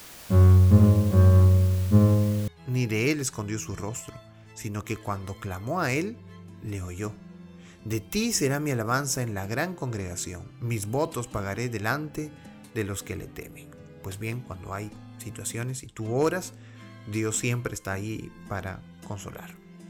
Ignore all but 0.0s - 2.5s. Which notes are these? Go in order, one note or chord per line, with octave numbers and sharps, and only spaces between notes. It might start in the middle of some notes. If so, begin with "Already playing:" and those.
F#2
G#2
F#2
G#2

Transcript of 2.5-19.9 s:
ni de él escondió su rostro, sino que cuando clamó a él, le oyó. De ti será mi alabanza en la gran congregación, mis votos pagaré delante de los que le temen. Pues bien, cuando hay situaciones y tú oras, Dios siempre está ahí para consolar.